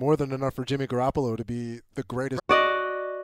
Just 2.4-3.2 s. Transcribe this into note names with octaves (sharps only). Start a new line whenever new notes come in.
F#4 D5 D#5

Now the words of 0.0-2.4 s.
more than enough for Jimmy Garoppolo to be the greatest